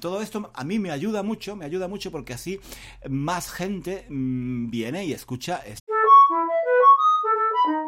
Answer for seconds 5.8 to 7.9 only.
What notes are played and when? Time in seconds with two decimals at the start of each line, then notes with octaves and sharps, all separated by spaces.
5.89 A4
6.06 C#6
6.29 E4
6.48 E5
6.64 B4
6.81 C#6
6.97 D#6
7.23 A4
7.35 A4
7.53 B5
7.66 D#4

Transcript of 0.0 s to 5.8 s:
Todo esto a mí me ayuda mucho, me ayuda mucho porque así más gente mm, viene y escucha